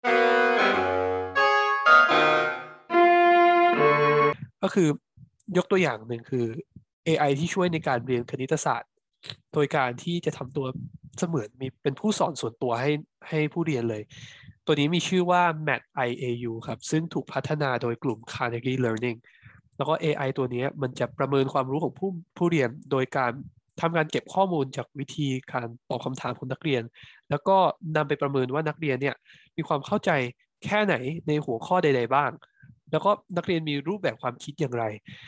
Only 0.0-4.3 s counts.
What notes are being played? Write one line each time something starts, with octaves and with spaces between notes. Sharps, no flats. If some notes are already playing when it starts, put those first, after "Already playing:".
F#3 A#3 B3
E2 G3 G#3 B3 C4
F#2
G#4 C#5
A3 B3 C#5 D#5 F5
B2 D#3 C4 D#4 F4
F4
D3 C#6